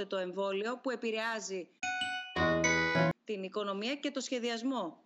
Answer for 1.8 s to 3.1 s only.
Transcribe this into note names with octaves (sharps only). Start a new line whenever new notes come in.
F#5 D#7
F#7
E2 G#3 F#4 D#5
G#4 B4 C#7
E3 C#4 F4